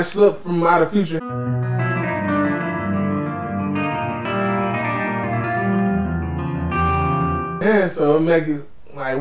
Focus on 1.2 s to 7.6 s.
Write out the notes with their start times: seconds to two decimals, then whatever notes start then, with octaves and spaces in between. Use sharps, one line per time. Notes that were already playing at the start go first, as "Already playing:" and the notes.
Already playing: B3
1.29 B2
1.46 B2
1.63 F#3
1.79 F3 E4
1.95 A#3 E4
2.03 D#4
2.12 G2
2.28 D3 D4
2.44 F3 E4
2.61 A#3 E4
2.78 G2
2.94 D3
3.11 F3
3.26 A#3
3.43 G2
3.59 D3
3.75 A#3 D#4
3.92 A#2
4.08 A#2
4.25 G3 E4
4.41 A#3
4.58 A#2
4.74 A#2 D#4
4.85 D4
4.91 G3
4.96 D#4
5.07 A#3
5.23 A#2 F4
5.33 E4
5.40 A#2 F4
5.57 G3
5.73 F3
5.89 E2
6.05 E2
6.22 C#3
6.39 F3
6.55 E2
6.71 E2 G4
6.88 C#3
7.03 F3
7.20 E2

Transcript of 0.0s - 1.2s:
slip from out of future